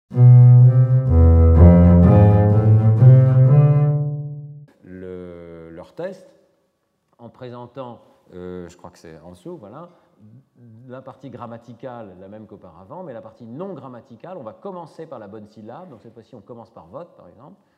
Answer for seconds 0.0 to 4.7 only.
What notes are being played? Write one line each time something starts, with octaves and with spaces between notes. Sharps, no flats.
B2
C3
E2
F2
G#2
A2
C3
D3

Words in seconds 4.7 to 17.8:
leur test en présentant, euh, je crois que c'est en dessous, voilà, la partie grammaticale, la même qu'auparavant, mais la partie non grammaticale, on va commencer par la bonne syllabe. Donc, cette fois-ci, on commence par vote, par exemple.